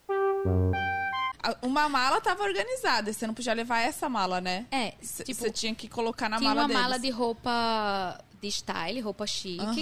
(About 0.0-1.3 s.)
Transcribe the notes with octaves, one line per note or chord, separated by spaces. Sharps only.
G4
F#2
G5
C6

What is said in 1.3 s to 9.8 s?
uma mala tava organizada, e você não podia levar essa mala, né? É, tipo, você tinha que colocar na tinha mala uma deles. mala de roupa de style, roupa chique, Aham.